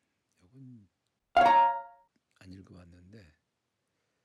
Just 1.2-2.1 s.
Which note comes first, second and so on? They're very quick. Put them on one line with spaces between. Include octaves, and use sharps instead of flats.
F5 C#5 A#5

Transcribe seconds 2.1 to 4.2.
안 읽어봤는데